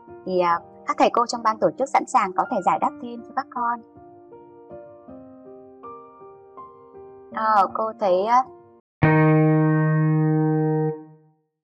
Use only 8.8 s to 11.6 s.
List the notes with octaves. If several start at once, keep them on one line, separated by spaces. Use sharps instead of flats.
D#3 D#4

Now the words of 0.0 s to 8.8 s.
thì các thầy cô trong ban tổ chức sẵn sàng có thể giải đáp thêm cho các con. À, cô thấy